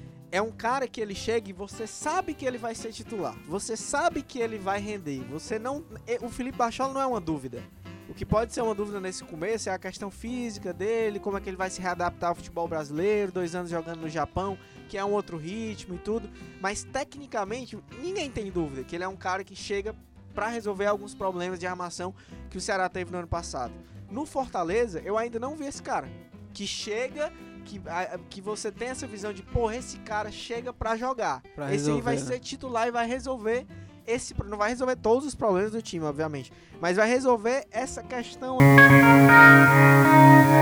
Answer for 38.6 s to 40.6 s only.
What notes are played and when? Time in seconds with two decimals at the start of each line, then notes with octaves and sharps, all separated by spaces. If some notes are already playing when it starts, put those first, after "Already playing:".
Already playing: C#3
38.78 C#5
38.90 C#3
39.03 A#4
39.29 D#4 A#4
39.67 C#3
40.05 D#4
40.44 C#3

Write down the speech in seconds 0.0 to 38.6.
É um cara que ele chega e você sabe que ele vai ser titular. Você sabe que ele vai render. Você não. e- O Felipe Bachola não é uma dúvida. O que pode ser uma dúvida nesse começo é a questão física dele, como é que ele vai se readaptar ao futebol brasileiro, dois anos jogando no Japão, que é um outro ritmo e tudo. Mas tecnicamente, ninguém tem dúvida que ele é um cara que chega pra resolver alguns problemas de armação que o Ceará teve no ano passado. No Fortaleza, eu ainda não vi esse cara que chega, que, que você tem essa visão de, porra, esse cara chega pra jogar. Pra esse aí vai né? ser titular e vai resolver esse, não vai resolver todos os problemas do time, obviamente, mas vai resolver essa questão